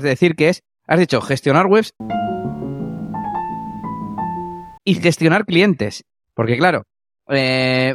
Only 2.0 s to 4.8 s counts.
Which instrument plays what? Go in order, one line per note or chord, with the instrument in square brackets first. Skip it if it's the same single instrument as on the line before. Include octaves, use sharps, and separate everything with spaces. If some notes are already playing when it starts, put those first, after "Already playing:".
Already playing: [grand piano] A2
G#2 F5
F#3
D2
C#3
A1
G#2
G#2 A5
G#5
F3 A5
A1
G#2
A1 B5
G#2
F2 A5
F3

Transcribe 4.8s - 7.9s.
y gestionar clientes. Porque claro, eh,